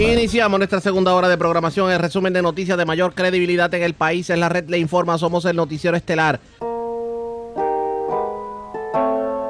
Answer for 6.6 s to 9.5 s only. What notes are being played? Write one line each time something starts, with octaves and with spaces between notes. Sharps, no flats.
A#3
D#4 G4 A#4
G#3 B4 F#5 D6
A4
A3 C4 C#5 F5